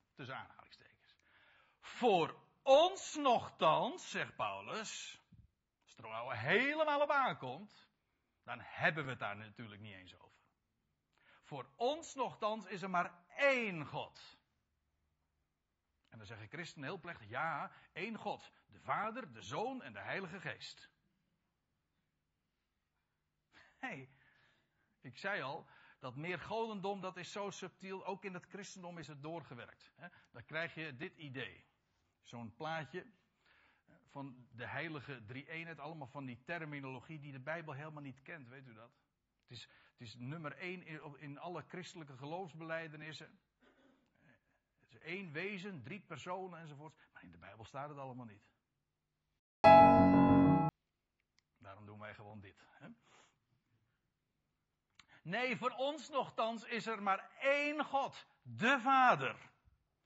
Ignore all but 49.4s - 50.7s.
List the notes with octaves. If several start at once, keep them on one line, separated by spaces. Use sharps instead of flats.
F#1 E5 G#5
F#1
F#2
F#1
F#2
D#3